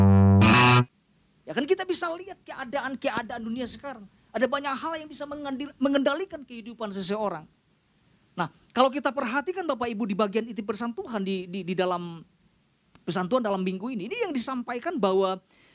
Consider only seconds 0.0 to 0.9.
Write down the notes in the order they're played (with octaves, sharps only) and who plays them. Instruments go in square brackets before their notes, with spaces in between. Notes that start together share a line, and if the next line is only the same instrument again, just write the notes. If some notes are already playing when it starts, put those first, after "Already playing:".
Already playing: [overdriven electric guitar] G2
A2
B2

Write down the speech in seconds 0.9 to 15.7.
Ya kan kita bisa lihat keadaan-keadaan dunia sekarang. Ada banyak hal yang bisa mengendalikan kehidupan seseorang. Nah, kalau kita perhatikan Bapak Ibu di bagian itu pesan Tuhan di, di, di dalam pesan Tuhan dalam minggu ini, ini yang disampaikan bahwa